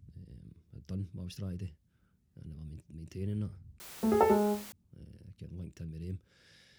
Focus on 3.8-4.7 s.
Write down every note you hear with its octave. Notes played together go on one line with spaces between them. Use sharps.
A3
G#4
A4
G#3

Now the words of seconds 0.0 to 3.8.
um, had done what I was trying to do and they were main- maintaining that.